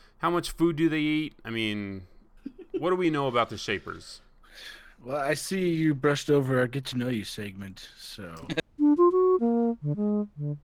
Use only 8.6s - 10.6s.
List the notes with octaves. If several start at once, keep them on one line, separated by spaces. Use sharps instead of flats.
D4
F4
F#4
A#3
D3
G#3
D3